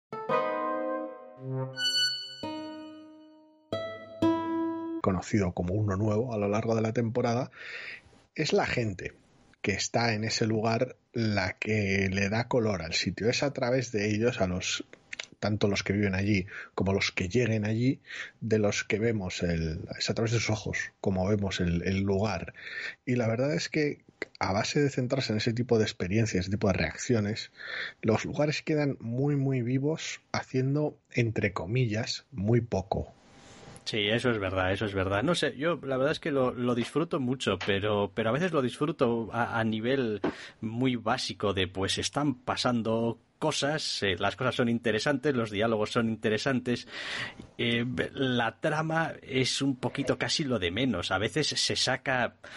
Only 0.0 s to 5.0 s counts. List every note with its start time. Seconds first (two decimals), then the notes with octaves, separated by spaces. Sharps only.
0.13 A4
0.29 B3 D#4 B4 C5
1.39 C3
1.76 F#6
2.43 D#4
3.73 E5
4.22 E4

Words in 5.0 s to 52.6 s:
conocido como uno nuevo a lo largo de la temporada, es la gente que está en ese lugar la que le da color al sitio. Es a través de ellos, a los tanto los que viven allí como los que lleguen allí, de los que vemos el, es a través de sus ojos, como vemos el, lugar. Y la verdad es que a base de centrarse en ese tipo de experiencias, ese tipo de reacciones, los lugares quedan muy, muy vivos haciendo, entre comillas, muy poco. Sí, eso es verdad, eso es verdad. No sé, yo la verdad es que lo, lo disfruto mucho, pero, pero a veces lo disfruto a, a nivel muy básico de pues están pasando cosas, eh, las cosas son interesantes, los diálogos son interesantes, eh, la trama es un poquito casi lo de menos. A veces se saca